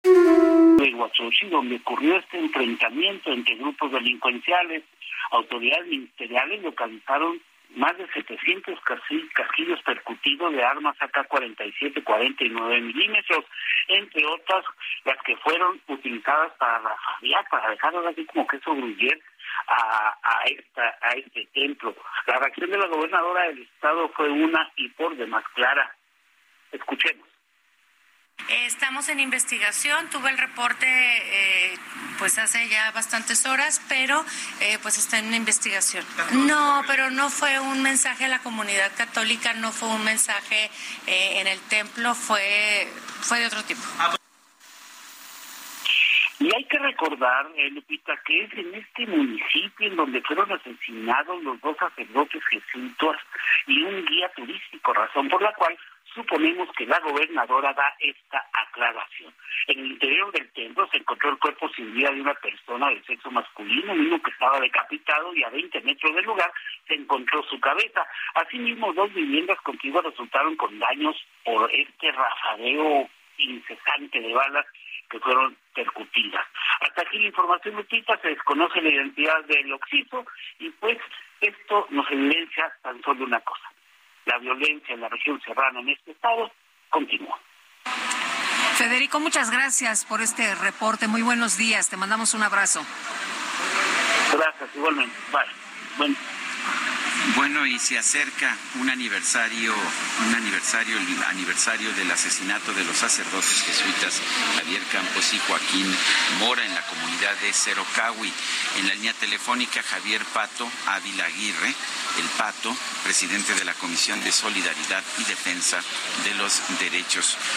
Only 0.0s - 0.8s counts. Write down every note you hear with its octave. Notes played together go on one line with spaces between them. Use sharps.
F#4
F4
E4